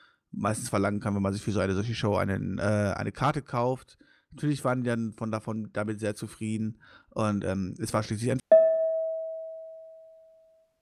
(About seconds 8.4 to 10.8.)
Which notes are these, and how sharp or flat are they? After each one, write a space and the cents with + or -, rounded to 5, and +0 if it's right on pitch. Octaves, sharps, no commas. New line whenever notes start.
E5 -35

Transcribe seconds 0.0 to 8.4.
meistens verlangen kann, wenn man sich für so eine solche Show eine, äh, eine Karte kauft. Natürlich waren die dann von davon damit sehr zufrieden und ähm, es war schließlich ein